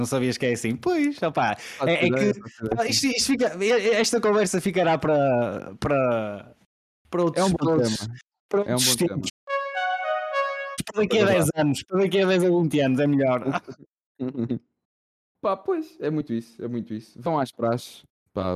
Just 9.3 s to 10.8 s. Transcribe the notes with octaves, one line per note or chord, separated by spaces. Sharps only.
C#5
F#5
D#5
C#5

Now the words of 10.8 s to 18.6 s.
tema. para daqui a É 10 anos, para daqui a 10 a 20 anos é melhor. Pá, pois, é muito isso, é muito isso. Vão às praxes, pá,